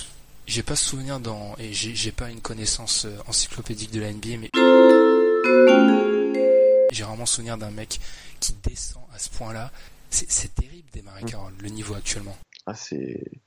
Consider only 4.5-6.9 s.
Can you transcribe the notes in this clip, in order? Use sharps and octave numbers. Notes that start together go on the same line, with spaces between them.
C4 E4 F4 A4 C5 A#5
A4 E6
B3 F#4 C5
A3 C#4 F4 G5
G#4
C5